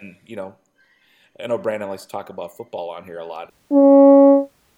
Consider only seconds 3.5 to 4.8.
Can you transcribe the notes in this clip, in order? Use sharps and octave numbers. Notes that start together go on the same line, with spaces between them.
C#4